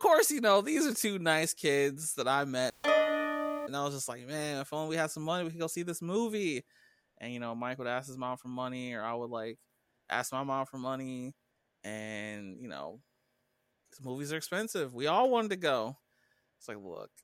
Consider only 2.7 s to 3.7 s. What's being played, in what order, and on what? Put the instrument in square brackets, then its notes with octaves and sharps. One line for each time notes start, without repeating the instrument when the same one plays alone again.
[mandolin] D4 D#5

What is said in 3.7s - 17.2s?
and I was just like, man, if only we had some money, we could go see this movie. And, you know, Mike would ask his mom for money, or I would like ask my mom for money. And, you know, these movies are expensive. We all wanted to go. It's like, look,